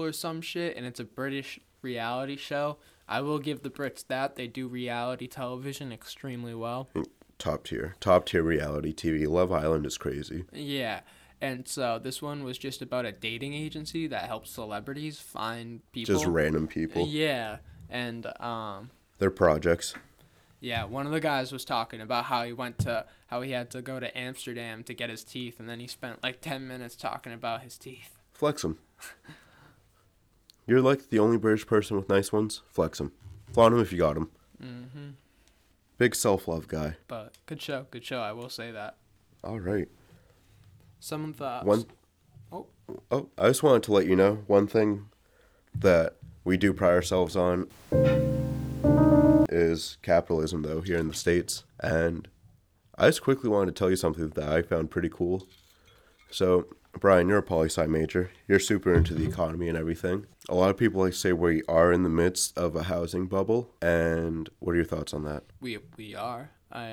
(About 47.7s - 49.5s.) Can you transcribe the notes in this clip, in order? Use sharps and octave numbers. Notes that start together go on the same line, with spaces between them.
D2 C3 D#3 C5
D2 C3 D#3 D4
D#4
D4
D#4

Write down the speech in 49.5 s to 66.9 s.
is capitalism, though, here in the States. And I just quickly wanted to tell you something that I found pretty cool. So, Brian, you're a poli sci major. You're super into the economy and everything. A lot of people like to say we are in the midst of a housing bubble. And what are your thoughts on that? we we are. I